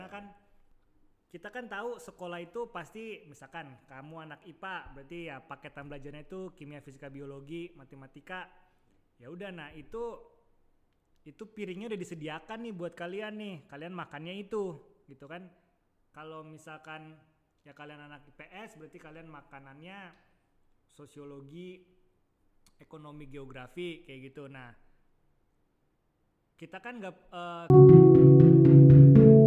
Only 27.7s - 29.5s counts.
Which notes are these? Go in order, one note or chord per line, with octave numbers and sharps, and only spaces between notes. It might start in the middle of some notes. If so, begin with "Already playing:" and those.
Already playing: C#3 F#4
E3
C#3
E3
C#3
C#3
A3